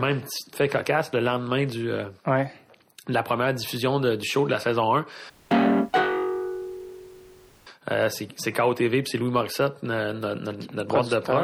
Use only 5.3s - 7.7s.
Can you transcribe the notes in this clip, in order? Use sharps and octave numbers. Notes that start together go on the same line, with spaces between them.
G3 A#3 C#4 G#4 F5
F#4 G#4 A#4 F#5